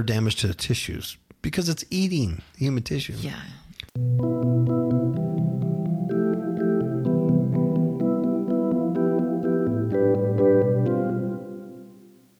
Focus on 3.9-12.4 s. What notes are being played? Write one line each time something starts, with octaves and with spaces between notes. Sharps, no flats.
B2
B3 E4
B2
B3 E4
C3
E3 G3
C3
E3 G3
F3
A3 E4 G4
F3
A3 E4 G4
C3
E3 G3 B3
C3
E3 G3 B3
G3
B3 E4
G3
B3 E4
F3
B3 E4 G4
F3
B3 E4 G4
A2
G3 D4 G4 B4
A2
G3 D4 G4 B4
B2
G3 C4 F4